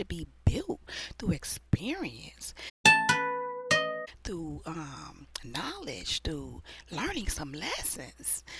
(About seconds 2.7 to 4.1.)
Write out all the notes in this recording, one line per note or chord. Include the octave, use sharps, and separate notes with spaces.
A5
B4
D#5